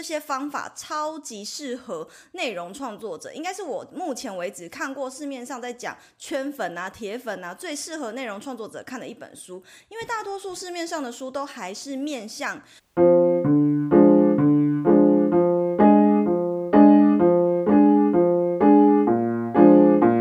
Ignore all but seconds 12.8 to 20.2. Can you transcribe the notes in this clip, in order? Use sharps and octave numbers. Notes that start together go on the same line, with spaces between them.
F3 C4
D3
F3 G#3 D4
D3
F3 G#3 D4
F3
G#3 D4 G#4 D#5
F3
G#3 D4 G#4 D#5
F3
G#3 D4 G#4
F3
G#3 D4 G#4
A#2
F3 G#3 D4 G#4
A#2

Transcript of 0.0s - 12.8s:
些方法超级适合内容创作者，应该是我目前为止看过市面上在讲圈粉啊、铁粉啊，最适合内容创作者看的一本书。因为大多数市面上的书都还是面向